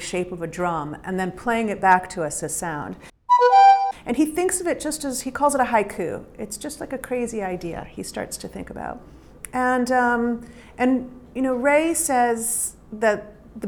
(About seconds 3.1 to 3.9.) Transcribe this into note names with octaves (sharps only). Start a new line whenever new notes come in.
B5
B4
G5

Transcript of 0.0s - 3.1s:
shape of a drum and then playing it back to us as sound.